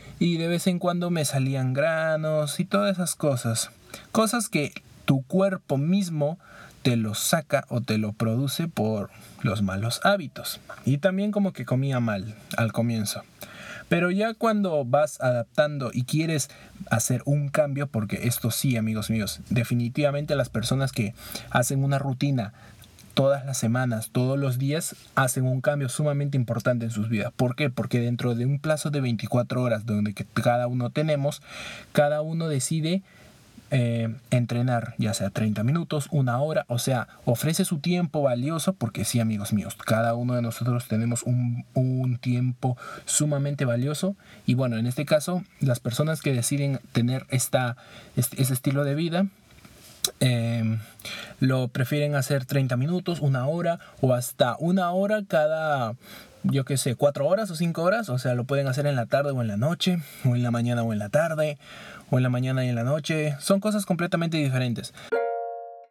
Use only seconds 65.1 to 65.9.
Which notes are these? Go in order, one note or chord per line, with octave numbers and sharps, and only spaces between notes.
A#4 C#5 F5